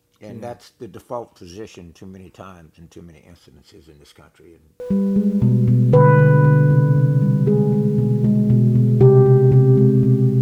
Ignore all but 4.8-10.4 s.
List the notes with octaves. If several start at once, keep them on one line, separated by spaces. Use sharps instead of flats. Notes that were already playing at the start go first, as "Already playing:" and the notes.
Already playing: B4
G3
G#3
B2
B2
D3 B4
D3
D3
C3
C3
G3
G#3 G#4
G#3
B2
G#3
B2
B2
C3 G4
C3
C3
G#3
B2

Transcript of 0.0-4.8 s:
And yeah. that's the default position too many times in too many incidences in this country and